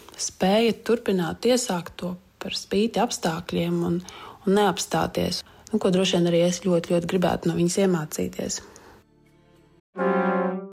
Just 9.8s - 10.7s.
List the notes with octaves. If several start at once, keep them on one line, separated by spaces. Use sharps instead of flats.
F#3 G3 C4 C#4 F4 C5